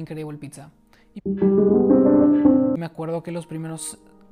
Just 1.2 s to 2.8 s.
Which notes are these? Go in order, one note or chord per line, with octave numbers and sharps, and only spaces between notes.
G3
G3
G#3
G#3
B3
C4
D4
D4
C4